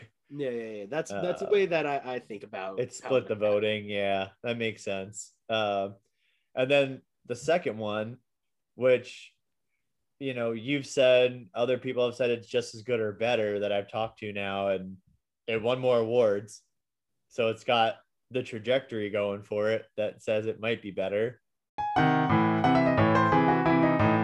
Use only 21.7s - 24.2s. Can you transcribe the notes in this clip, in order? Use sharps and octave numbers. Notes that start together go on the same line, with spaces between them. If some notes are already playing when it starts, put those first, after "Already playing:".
G#5
C3 D#3 F#5
A2 E3
C3 E3 F#5
E5
D#5
A2 E3 C#5
C5
C3 E3 G#4
F#4
C3 E3 E4
D#4
A2 E3 D#4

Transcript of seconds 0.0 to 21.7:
Yeah, yeah, yeah. That's that's the Uh, way that I, I think about It split the voting. Yeah, that makes sense. Um, and then the second one, which you know you've said, other people have said it's just as good or better that I've talked to now, and it won more awards, so it's got the trajectory going for it that says it might be better.